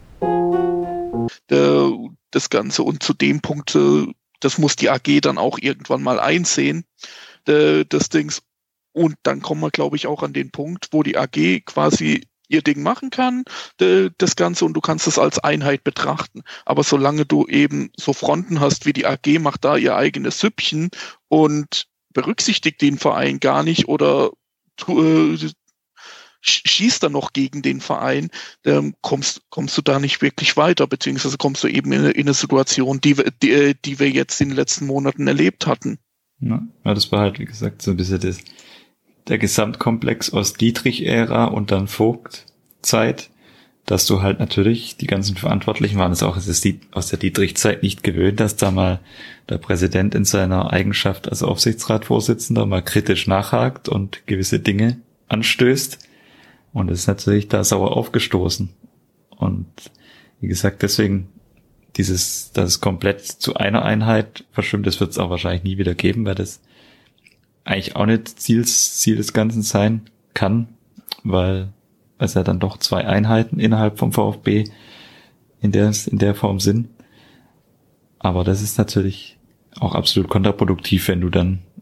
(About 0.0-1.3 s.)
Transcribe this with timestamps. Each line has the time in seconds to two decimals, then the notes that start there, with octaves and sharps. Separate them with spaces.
0.22 F3 G#4
0.53 F#4
0.83 F4
1.13 A#2